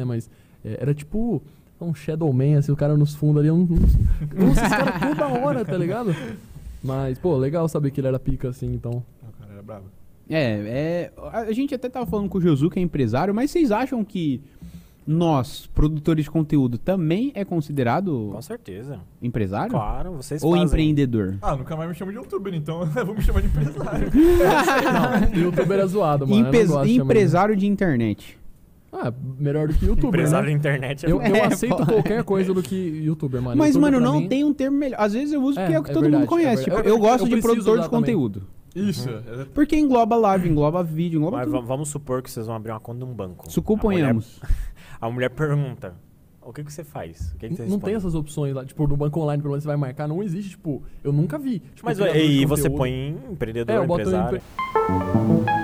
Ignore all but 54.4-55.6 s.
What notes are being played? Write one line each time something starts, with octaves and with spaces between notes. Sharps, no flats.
C6
A4
F#2
D5
A2
E3
G#5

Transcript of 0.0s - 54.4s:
Mas é, era tipo um Shadowman, assim, o cara nos fundos ali. Eu não, não, nossa, esse cara toda hora, tá ligado? Mas, pô, legal saber que ele era pica assim, então. O cara era bravo. É, é, a gente até tava falando com o Josu, que é empresário, mas vocês acham que nós, produtores de conteúdo, também é considerado Com certeza. empresário? Claro, vocês Ou fazem. empreendedor? Ah, nunca mais me chama de youtuber, então eu vou me chamar de empresário. Não, youtuber é zoado, mano. eu não Empe- gosto de empresário de internet. de- Ah, melhor do que youtuber. Empresário né? da internet é Eu, eu É, aceito pô. qualquer coisa do que youtuber, mano. Mas, YouTuber mano, não mim- tem um termo melhor. Às vezes eu uso porque É, é o que é todo verdade, mundo conhece. é Tipo, verdade. eu Eu- gosto eu de produtor de também. conteúdo. Isso. Uhum. Porque engloba live, engloba vídeo, engloba Mas tudo. va- vamos supor que vocês vão abrir uma conta num banco. Suponhamos. A mulher, a mulher pergunta: O que, que você faz? O que, que você Não tem essas opções lá. Tipo, no banco online, pelo menos você vai marcar. Não existe, tipo, eu nunca vi. Tipo, Mas e você põe empreendedor, É, eu boto empresário.